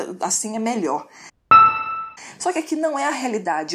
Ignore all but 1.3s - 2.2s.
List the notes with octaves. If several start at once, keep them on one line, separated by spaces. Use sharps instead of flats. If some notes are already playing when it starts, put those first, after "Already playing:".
E6